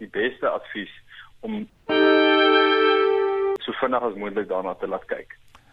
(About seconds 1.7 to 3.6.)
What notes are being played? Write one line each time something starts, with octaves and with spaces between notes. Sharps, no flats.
D#4 G4 A4 G5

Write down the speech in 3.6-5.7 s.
so vinnig as moontlik daarna te laat kyk.